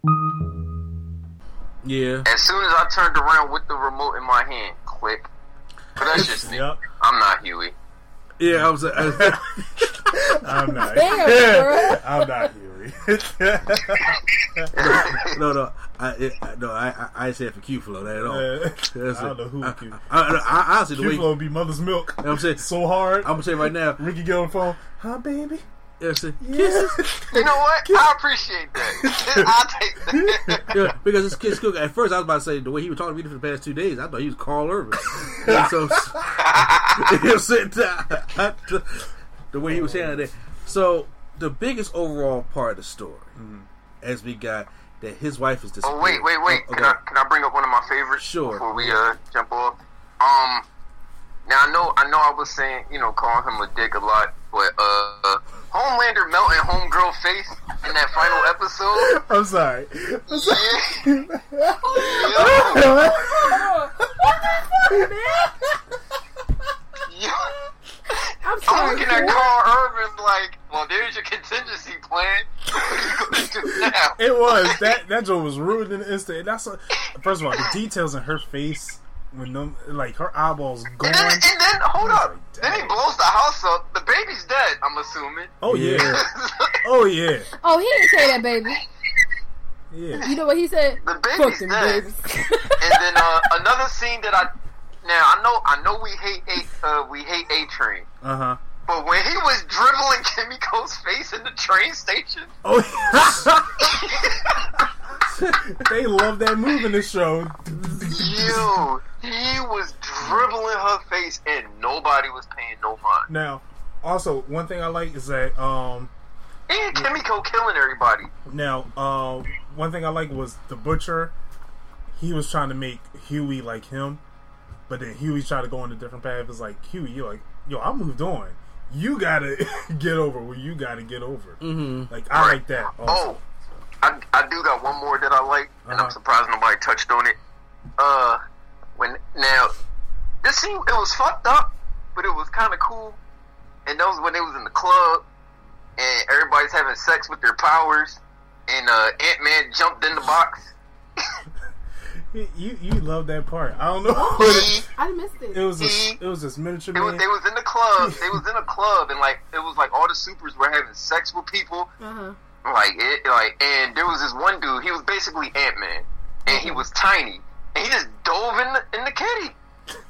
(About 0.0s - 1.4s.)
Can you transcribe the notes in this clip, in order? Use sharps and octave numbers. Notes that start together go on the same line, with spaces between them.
D#3 D#6
E2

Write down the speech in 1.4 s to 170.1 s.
Yeah. As soon as I turned around with the remote in my hand, click. But that's just me. Yep. I'm not Hughie. Yeah, I was. I, I'm not. Damn. I'm not Hughie. no, no, I, it, no, I, I, I saying for Q flow that at all. That's I it. don't know who I, Q. I, I, I, honestly, the way Q-Flow be mother's milk. You know what I'm saying, So hard. I'm gonna say right now. Ricky get on the phone. Huh, baby? Yeah, I'm saying, Yeah. You know what? I appreciate that. I'll take that. yeah, because this kid's cook. At first, I was about to say the way he was talking to me for the past two days, I thought he was Karl Urban. And so, you know, sitting down, the way he was saying that. So, the biggest overall part of the story, as we got that his wife is disappeared. Oh wait, wait, wait. Oh, Can I can I bring up one of my favorites Sure. before we uh jump off? Um, now I know I know I was saying you know calling him a dick a lot, but uh, Homelander melting homegirl face in that final episode. I'm sorry. I'm sorry. Yeah. I'm I'm sorry. looking at Karl Urban like, well, there's your contingency plan. What are you gonna do now? It was that that joke was ruined in an instant. And that's a, first of all the details in her face when them like her eyeballs And then, and then hold up. like, then he blows the house up. The baby's dead. I'm assuming. Oh yeah. Yeah. Oh yeah. Oh, he didn't say that, baby. Yeah. You know what he said? The Fuck baby's them dead. babies. and then uh, another scene that I now I know I know we hate a uh, we hate A Train, Uh huh. But when he was dribbling Kimiko's face in the train station, Oh. they love that move in the show. yo, he was dribbling her face and nobody was paying no mind. Now, also one thing I like is that um And Kimiko killing everybody. now uh one thing I like was the butcher. He was trying to make Hughie like him, but then Hughie tried to go on a different path. It's like Hughie, you're like, yo, I moved on. You gotta get over where you gotta get over. Mm-hmm. Like I like that. Also. Oh, I, I do got one more that I like, and Uh-huh. I'm surprised nobody touched on it. Uh, when now this scene it was fucked up, but it was kind of cool. And that was when they was in the club, and everybody's having sex with their powers, and uh, Ant Man jumped in the box. You you love that part. I don't know. What it, I missed it. it was this, it was this miniature They was, they was in the club. They was in a club, and like it was like all the supers were having sex with people. Uh-huh. Like it, like, and there was this one dude. He was basically Ant Man, and he was tiny, and he just dove in the in the kitty.